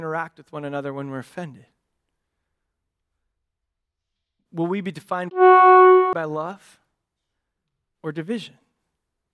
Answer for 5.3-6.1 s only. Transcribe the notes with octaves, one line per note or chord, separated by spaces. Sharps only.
F#4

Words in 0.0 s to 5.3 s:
interact with one another when we're offended? Will we be defined